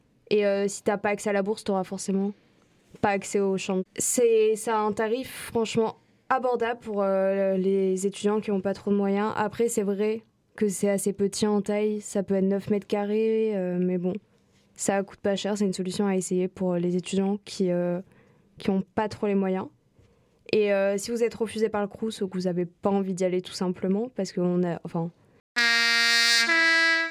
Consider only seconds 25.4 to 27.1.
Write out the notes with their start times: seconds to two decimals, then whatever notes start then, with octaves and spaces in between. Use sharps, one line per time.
25.58 A#3
26.48 E4